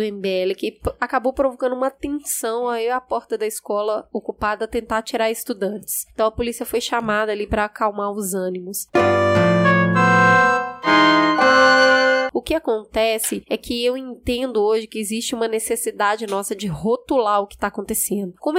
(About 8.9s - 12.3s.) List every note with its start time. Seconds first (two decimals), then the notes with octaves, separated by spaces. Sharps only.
8.95 G2 B3 F4 D5
9.35 A2 F3
9.64 C#5
9.95 B3 C5 E6
10.85 E3 G#3 D#4 C6
11.38 C4 C5 D5 G5 F#6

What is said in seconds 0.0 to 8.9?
MBL, que acabou provocando uma tensão aí à porta da escola ocupada a tentar tirar estudantes. Então a polícia foi chamada ali para acalmar os ânimos.